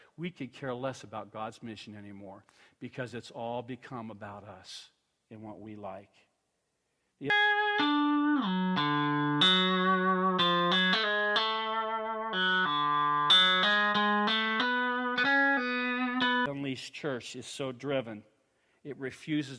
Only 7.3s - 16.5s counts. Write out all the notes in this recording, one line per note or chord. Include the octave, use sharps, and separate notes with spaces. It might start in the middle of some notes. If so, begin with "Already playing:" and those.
Already playing: G#4
D4
F#3
D3
F#3
F3
F#3
A3
G#3
A3
F#3
D3
F#3
G#3
G#3
A3
B3
B3
C#4
B3
B3